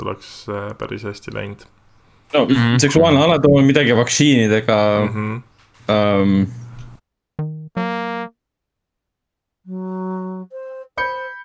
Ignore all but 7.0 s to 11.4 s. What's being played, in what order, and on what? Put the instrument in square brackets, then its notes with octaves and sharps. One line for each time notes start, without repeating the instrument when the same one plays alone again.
[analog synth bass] D#3
[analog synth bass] F#3 [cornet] A#3
[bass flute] F#3
C5
[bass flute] C5 [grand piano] B5 G6 C#7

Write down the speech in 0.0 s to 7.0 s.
oleks äh, päris hästi läinud no Mhm. seksuaalne alatoon, midagi vaktsiinidega mm. -hmm. ähm,.